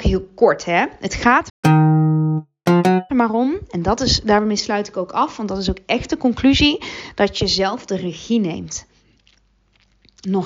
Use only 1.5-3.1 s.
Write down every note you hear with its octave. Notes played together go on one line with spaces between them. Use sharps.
D#3
F3
F#3